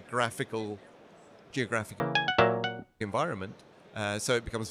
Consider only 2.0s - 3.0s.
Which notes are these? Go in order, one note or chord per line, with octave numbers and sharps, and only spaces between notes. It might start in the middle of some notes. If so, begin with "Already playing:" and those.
Already playing: C#3 E3 A#3
G#5
F#5
A#2 F#3 A#3 E5
F#5